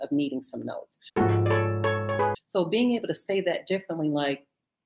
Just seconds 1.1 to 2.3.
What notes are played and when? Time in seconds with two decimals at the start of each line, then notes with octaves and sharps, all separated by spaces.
1.16 G#2 F3 G#3 F#4 A4
1.46 D5
1.50 A4 C#5
1.84 A4 C#5
2.09 C#5
2.19 G#4 B4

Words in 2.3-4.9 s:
So being able to say that differently, like,